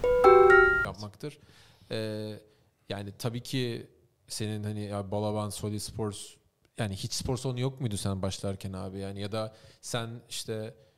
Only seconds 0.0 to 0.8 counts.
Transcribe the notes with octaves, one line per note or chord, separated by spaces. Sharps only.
B4
F#4 G4 G5 E6
F6 A#6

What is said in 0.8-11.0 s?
yapmaktır. E, yani tabii ki senin hani ya Balaban, Solid Sports yani hiç spor salonu yok muydu sen başlarken abi yani ya da sen işte